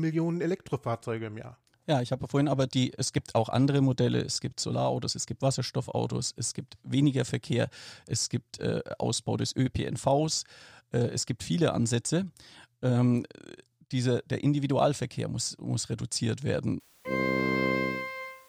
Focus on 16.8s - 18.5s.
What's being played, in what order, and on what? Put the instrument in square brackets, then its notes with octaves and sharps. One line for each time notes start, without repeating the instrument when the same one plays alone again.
[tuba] C2 [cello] C5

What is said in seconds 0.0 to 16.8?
Millionen Elektrofahrzeuge im Jahr. Ja, ich habe vorhin aber die, es gibt auch andere Modelle, es gibt Solarautos, es gibt Wasserstoffautos, es gibt weniger Verkehr, es gibt äh, Ausbau des ÖPNVs, äh, es gibt viele Ansätze. Ähm, dieser, der Individualverkehr muss, muss reduziert werden.